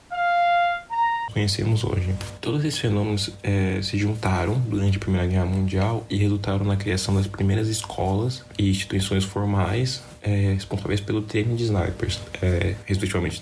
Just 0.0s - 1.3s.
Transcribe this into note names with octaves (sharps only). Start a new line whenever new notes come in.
F5
A#5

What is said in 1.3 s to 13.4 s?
conhecemos hoje. Todos esses fenômenos é, se juntaram durante a Primeira Guerra Mundial e resultaram na criação das primeiras escolas e instituições formais é, responsáveis pelo treino de snipers, é, respectivamente